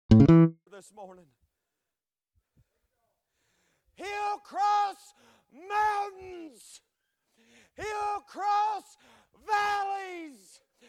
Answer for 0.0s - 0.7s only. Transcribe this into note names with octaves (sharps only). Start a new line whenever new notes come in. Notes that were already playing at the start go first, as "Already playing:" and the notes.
A2
C#3
E3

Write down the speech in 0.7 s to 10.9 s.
this morning. He'll cross mountains. He'll cross valleys.